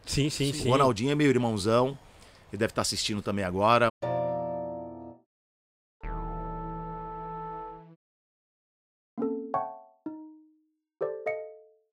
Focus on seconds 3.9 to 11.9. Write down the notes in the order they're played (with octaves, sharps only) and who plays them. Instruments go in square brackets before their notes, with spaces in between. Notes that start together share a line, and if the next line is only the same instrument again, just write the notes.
[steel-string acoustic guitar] F2 B2 F3 E4 D5 A#5
[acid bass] D#1 [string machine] E3 [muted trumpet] A4
[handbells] A#3 C4 C#4 A4
C#5 E5 F#5 G5 A5 C#6
D#4
G4 A4 C5 D5
A4 D#5 F5 C#7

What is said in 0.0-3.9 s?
Sim, sim, sim. O Ronaldinho é meu irmãozão. Ele deve estar assistindo também agora.